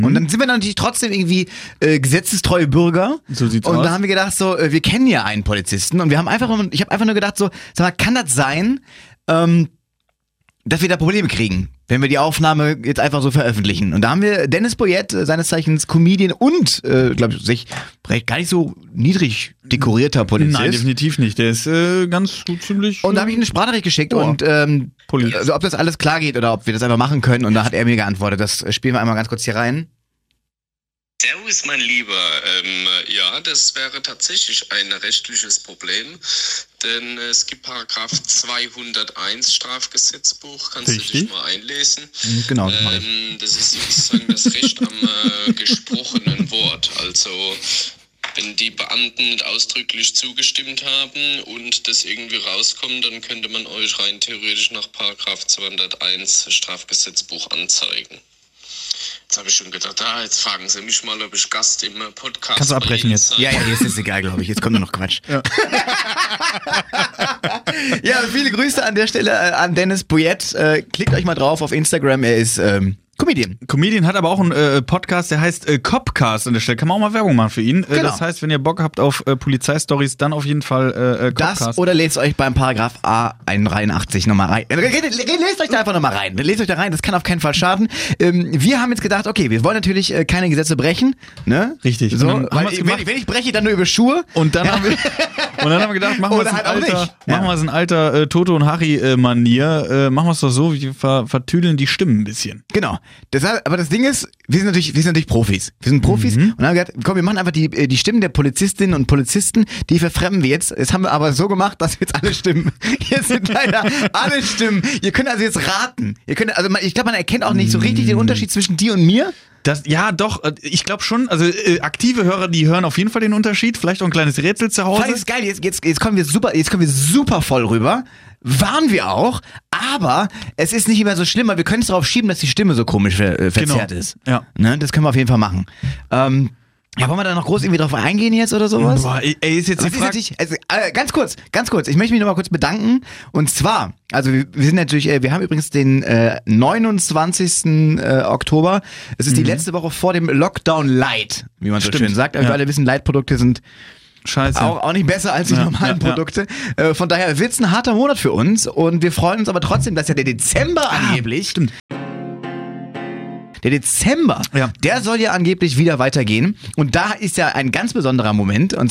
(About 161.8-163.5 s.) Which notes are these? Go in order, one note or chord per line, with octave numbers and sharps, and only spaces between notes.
C#3 F3 A3 C4 F4
C#3 F3 A3 C4 F4
C#3 F3 A3 C4 F4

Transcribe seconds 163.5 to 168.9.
der Dezember, Ja. der soll ja angeblich wieder weitergehen und da ist ja ein ganz besonderer Moment und